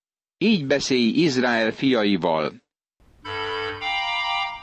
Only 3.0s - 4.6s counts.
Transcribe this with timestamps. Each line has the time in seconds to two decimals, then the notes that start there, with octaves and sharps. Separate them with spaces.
3.25 G2 A4 B5 G6
3.81 F5 G5 A#5 B5 D6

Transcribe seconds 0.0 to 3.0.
Így beszélj Izrael fiaival.